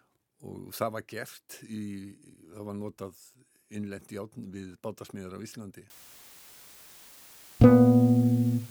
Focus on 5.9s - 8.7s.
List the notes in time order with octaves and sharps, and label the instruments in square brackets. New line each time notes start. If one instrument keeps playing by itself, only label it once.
[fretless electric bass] A#2 B3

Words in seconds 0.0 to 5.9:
og það var gert í, það var notað innlent játn við bátasmiðar á Íslandi.